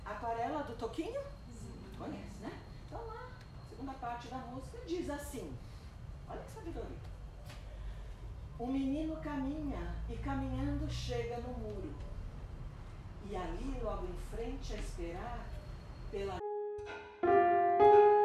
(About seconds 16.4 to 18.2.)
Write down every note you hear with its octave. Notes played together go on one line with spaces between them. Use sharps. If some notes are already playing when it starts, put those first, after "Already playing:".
Already playing: G#4
F4
G4
G#4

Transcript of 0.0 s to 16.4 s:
Aquarela do Toquinho? Sim. Conhece, né? Então lá, segunda parte da música diz assim. Olha que sabedoria. O menino caminha e caminhando chega no muro. E ali, logo em frente a esperar, pela